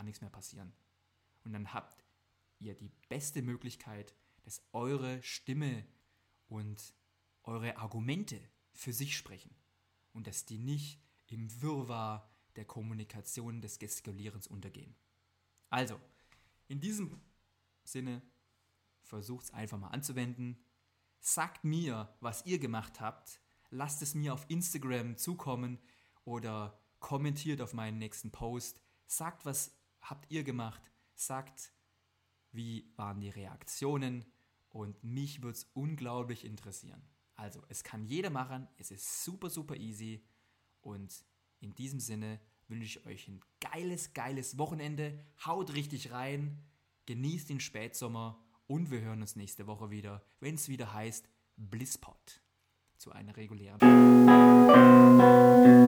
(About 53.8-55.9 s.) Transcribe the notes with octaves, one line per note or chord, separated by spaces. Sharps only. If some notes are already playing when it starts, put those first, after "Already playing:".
B2 G#4
B3 G#4
D5
B2 C5
B3
B2